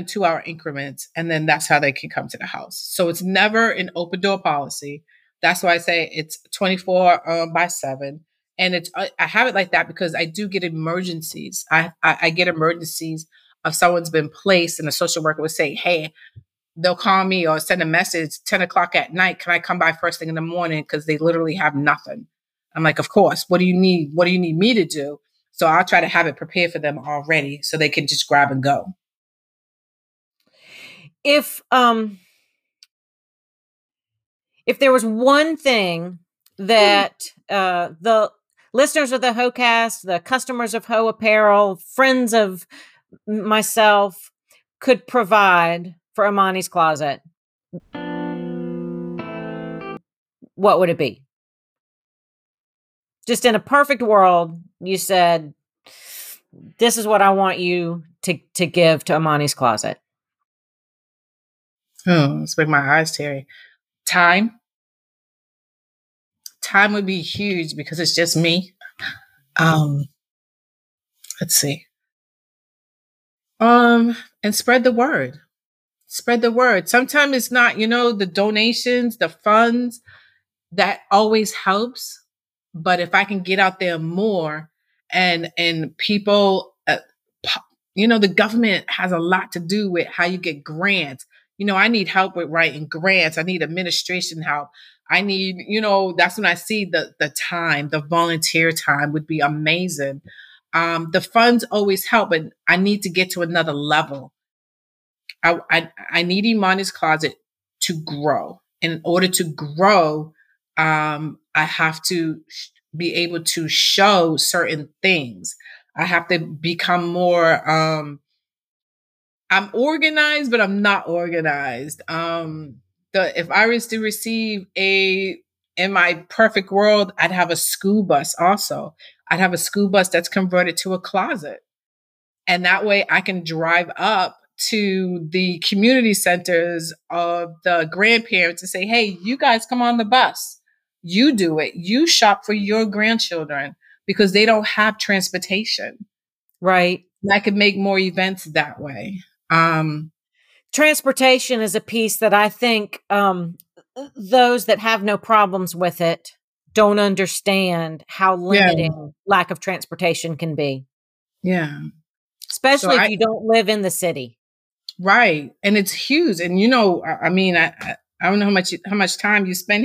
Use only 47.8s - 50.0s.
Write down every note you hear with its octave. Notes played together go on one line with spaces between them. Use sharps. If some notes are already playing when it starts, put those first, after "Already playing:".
F3 B3 D4
E3 A3 C4 E4
G4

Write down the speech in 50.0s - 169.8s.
what would it be? Just in a perfect world, you said this is what I want you to to give to Emonie's closet? Oh, let's make my eyes teary. Time. Time would be huge because it's just me. Um, let's see. Um, and spread the word. Spread the word. Sometimes it's not, you know, the donations, the funds that always helps. But if I can get out there more and, and people, uh, you know, the government has a lot to do with how you get grants. You know, I need help with writing grants. I need administration help. I need, you know, that's when I see the the time, the volunteer time would be amazing. Um, the funds always help, but I need to get to another level. I, I, I need Emonie's closet to grow. In order to grow, um, I have to be able to show certain things. I have to become more, um, I'm organized, but I'm not organized. Um, the, if I was to receive a, in my perfect world, I'd have a school bus also. I'd have a school bus that's converted to a closet. And that way I can drive up to the community centers of the grandparents and say, Hey, you guys come on the bus. You do it. You shop for your grandchildren because they don't have transportation. Right. And I could make more events that way. Um, transportation is a piece that I think um, those that have no problems with it don't understand how limiting yeah. lack of transportation can be. Yeah. Especially so if I, you don't live in the city. Right. And it's huge. And you know, I, I mean, I, I don't know how much how much time you spent